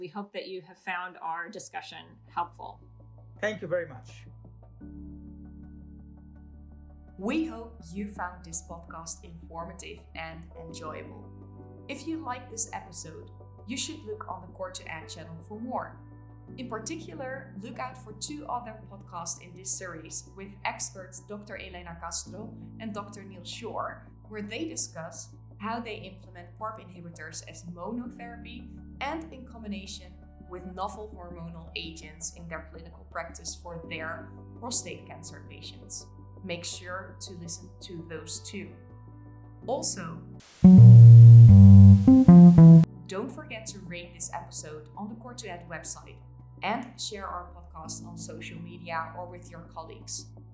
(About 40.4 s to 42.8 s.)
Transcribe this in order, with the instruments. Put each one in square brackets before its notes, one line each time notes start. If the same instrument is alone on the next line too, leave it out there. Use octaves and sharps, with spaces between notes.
[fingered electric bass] F#3
A#2
G2
C4
F3
E3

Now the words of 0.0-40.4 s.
We hope that you have found our discussion helpful. Thank you very much. We hope you found this podcast informative and enjoyable. If you like this episode, you should look on the COR2ED channel for more. In particular, look out for two other podcasts in this series with experts Dr. Elena Castro and Dr. Neil Shore, where they discuss how they implement PARP inhibitors as monotherapy and in combination with novel hormonal agents in their clinical practice for their prostate cancer patients make sure to listen to those too. Also,